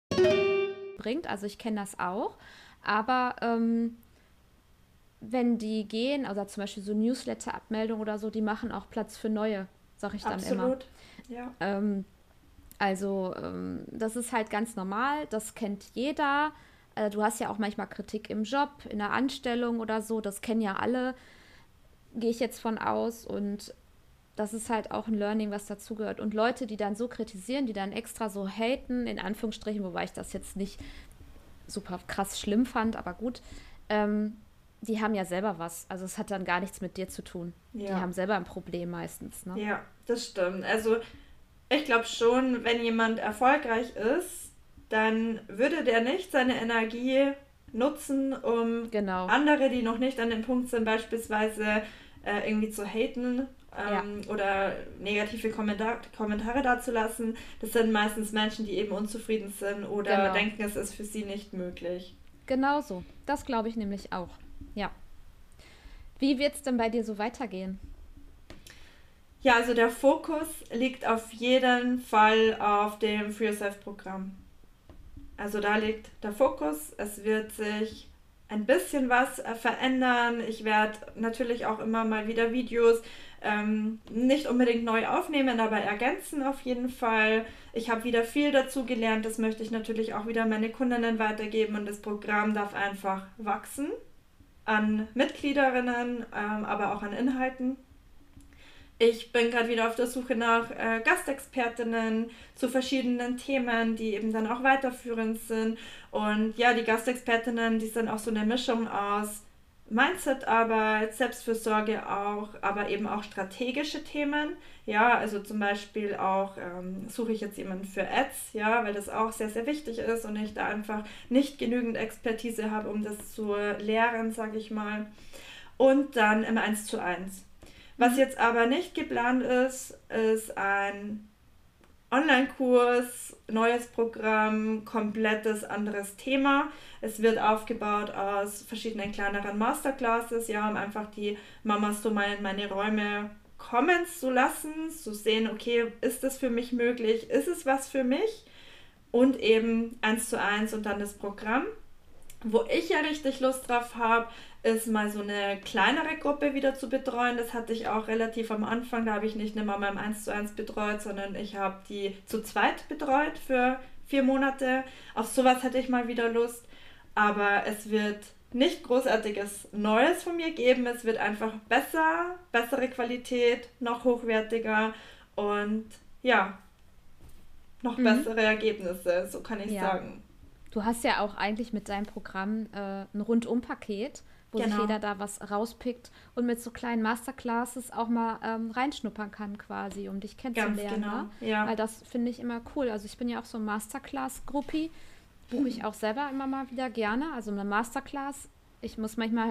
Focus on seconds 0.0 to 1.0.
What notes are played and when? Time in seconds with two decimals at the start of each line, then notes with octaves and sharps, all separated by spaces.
0.11 C#5
0.18 F#4
0.24 D#5
0.30 G4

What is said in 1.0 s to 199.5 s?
bringt. Also ich kenne das auch. Aber ähm, wenn die gehen, also zum Beispiel so Newsletter-Abmeldungen oder so, die machen auch Platz für neue sag ich dann Absolut. immer. Ja. Ähm, also ähm, das ist halt ganz normal, das kennt jeder. Äh, du hast ja auch manchmal Kritik im Job, in der Anstellung oder so, das kennen ja alle, gehe ich jetzt von aus. Und das ist halt auch ein Learning, was dazugehört. Und Leute, die dann so kritisieren, die dann extra so haten, in Anführungsstrichen, wobei ich das jetzt nicht super krass schlimm fand, aber gut, ähm, die haben ja selber was. Also es hat dann gar nichts mit dir zu tun. Ja. Die haben selber ein Problem meistens. Ne? Ja, das stimmt. Also ich glaube schon, wenn jemand erfolgreich ist, dann würde der nicht seine Energie nutzen, um genau. andere, die noch nicht an dem Punkt sind, beispielsweise äh, irgendwie zu haten ähm, ja. oder negative Kommentar Kommentare dazulassen. Das sind meistens Menschen, die eben unzufrieden sind oder genau. denken, es ist für sie nicht möglich. Genau so. Das glaube ich nämlich auch. Ja. Wie wird es denn bei dir so weitergehen? Ja, also der Fokus liegt auf jeden Fall auf dem Free Yourself Programm. Also da liegt der Fokus. Es wird sich ein bisschen was äh, verändern. Ich werde natürlich auch immer mal wieder Videos ähm, nicht unbedingt neu aufnehmen, aber ergänzen auf jeden Fall. Ich habe wieder viel dazu gelernt. Das möchte ich natürlich auch wieder meine Kundinnen weitergeben und das Programm darf einfach wachsen an Mitgliederinnen, ähm, aber auch an Inhalten. Ich bin gerade wieder auf der Suche nach äh, Gastexpertinnen zu verschiedenen Themen, die eben dann auch weiterführend sind. Und ja, die Gastexpertinnen, die sind auch so eine Mischung aus Mindset-Arbeit, Selbstfürsorge auch, aber eben auch strategische Themen. Ja, also zum Beispiel auch ähm, suche ich jetzt jemanden für Ads, ja, weil das auch sehr, sehr wichtig ist und ich da einfach nicht genügend Expertise habe, um das zu lehren, sage ich mal. Und dann im 1 zu 1. Was mhm. jetzt aber nicht geplant ist, ist ein Online-Kurs, neues Programm, komplettes anderes Thema. Es wird aufgebaut aus verschiedenen kleineren Masterclasses, ja, um einfach die Mamas so mal in meine Räume kommen zu lassen, zu sehen, okay, ist das für mich möglich, ist es was für mich? Und eben eins zu eins und dann das Programm. Wo ich ja richtig Lust drauf habe, ist mal so eine kleinere Gruppe wieder zu betreuen. Das hatte ich auch relativ am Anfang. Da habe ich nicht eine Mama im 1 zu 1 betreut, sondern ich habe die zu zweit betreut für vier Monate. Auf sowas hätte ich mal wieder Lust. Aber es wird nicht großartiges Neues von mir geben. Es wird einfach besser, bessere Qualität, noch hochwertiger und ja, noch mhm. bessere Ergebnisse, so kann ich ja. sagen. Du hast ja auch eigentlich mit deinem Programm äh, ein Rundumpaket, wo genau. sich jeder da was rauspickt und mit so kleinen Masterclasses auch mal ähm, reinschnuppern kann quasi, um dich kennenzulernen. Ganz genau, ne? ja. Weil das finde ich immer cool. Also ich bin ja auch so ein Masterclass-Gruppi. buche ich auch selber immer mal wieder gerne. Also eine Masterclass. Ich muss manchmal